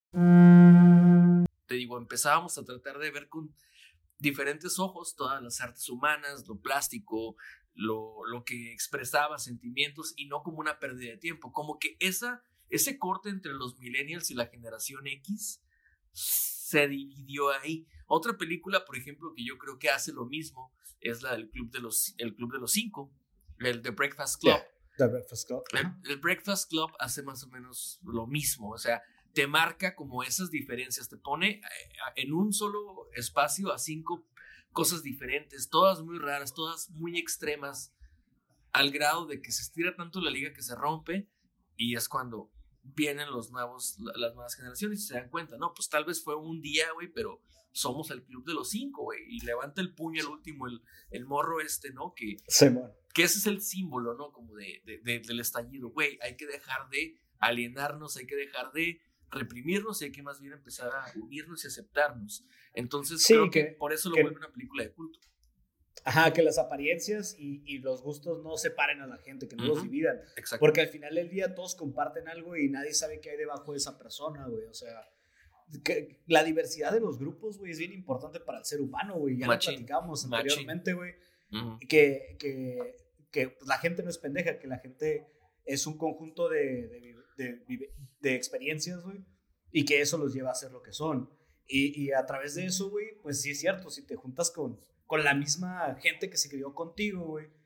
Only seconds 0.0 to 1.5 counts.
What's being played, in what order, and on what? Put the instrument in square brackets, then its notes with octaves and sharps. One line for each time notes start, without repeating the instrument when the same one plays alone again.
[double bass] F3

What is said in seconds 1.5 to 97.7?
te digo, empezábamos a tratar de ver con diferentes ojos todas las artes humanas, lo plástico, lo, lo que expresaba sentimientos y no como una pérdida de tiempo, como que esa, ese corte entre los millennials y la generación X se dividió ahí. Otra película, por ejemplo, que yo creo que hace lo mismo es la del Club de los, el Club de los Cinco, el The Breakfast Club. The Breakfast Club. el, Breakfast Club hace más o menos lo mismo, o sea, te marca como esas diferencias, te pone eh, en un solo espacio a cinco cosas diferentes, todas muy raras, todas muy extremas, al grado de que se estira tanto la liga que se rompe y es cuando vienen los nuevos, las nuevas generaciones y se dan cuenta, no, pues tal vez fue un día, güey, pero somos el club de los cinco, güey, y levanta el puño el último, el, el morro este, ¿no? Que, que ese es el símbolo, ¿no? Como de, de del estallido, güey, hay que dejar de alienarnos, hay que dejar de reprimirnos y hay que más bien empezar a unirnos y aceptarnos. Entonces, creo que, por eso lo vuelve una película de culto. Ajá, que las apariencias y, los gustos no separen a la gente, que no los dividan. Exacto. Porque al final del día todos comparten algo y nadie sabe qué hay debajo de esa persona, güey. O sea, que la diversidad de los grupos, güey, es bien importante para el ser humano, güey. Ya Machín. lo platicamos anteriormente, güey. Ujú. Que, que, que pues, la gente no es pendeja, que la gente es un conjunto de, de, de de experiencias, güey. Y que eso los lleva a ser lo que son. Y, y a través de eso, güey, pues sí es cierto, si te juntas con, con la misma gente que se crió contigo, güey,